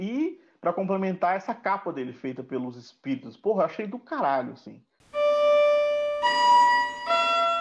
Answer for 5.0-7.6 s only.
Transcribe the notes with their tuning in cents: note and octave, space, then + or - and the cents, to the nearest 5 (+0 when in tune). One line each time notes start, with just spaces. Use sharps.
D5 +5
B5 -30
E5 +45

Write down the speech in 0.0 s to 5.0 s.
E, para complementar, essa capa dele feita pelos espíritos. Porra, achei do caralho, assim.